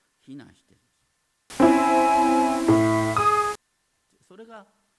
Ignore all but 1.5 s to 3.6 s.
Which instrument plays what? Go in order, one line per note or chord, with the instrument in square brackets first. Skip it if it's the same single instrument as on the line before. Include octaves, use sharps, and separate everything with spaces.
[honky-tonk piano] C4 C#4 E4 [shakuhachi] G#5
[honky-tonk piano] A2 [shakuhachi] E5
[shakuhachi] G#4 [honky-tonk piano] D#6